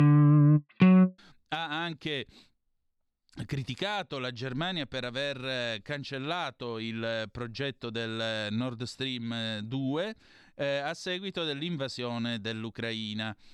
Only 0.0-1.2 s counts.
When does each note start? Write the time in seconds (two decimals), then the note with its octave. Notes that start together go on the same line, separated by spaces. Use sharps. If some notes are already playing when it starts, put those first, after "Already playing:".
Already playing: D3
0.82 F#3